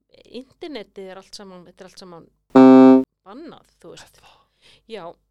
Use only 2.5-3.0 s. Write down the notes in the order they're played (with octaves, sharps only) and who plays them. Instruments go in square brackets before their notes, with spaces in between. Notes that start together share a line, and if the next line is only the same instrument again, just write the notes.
[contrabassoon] C3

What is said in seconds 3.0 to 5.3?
bannað, þú veist. Já,